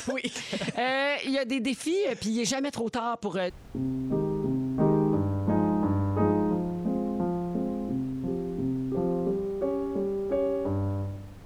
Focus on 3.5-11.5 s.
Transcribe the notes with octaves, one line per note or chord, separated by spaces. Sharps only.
C3
D#3 G#3 D#4 G4
C3
D#3 G#3 D#4 G4
G2
F3 G#3 D#4 G#4
G2
F3 G#3 D#4 G#4
F3
G#3 C4 F4
F3
G#3 C4 F4
C3
F3 C4 G4
C3
F3 C4 G4
G3
C#4 G4 C#5
G3
C#4 G4 C#5
G2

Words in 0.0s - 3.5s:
Oui. Euh, Il y a des défis, euh, puis il n'est jamais trop tard pour euh,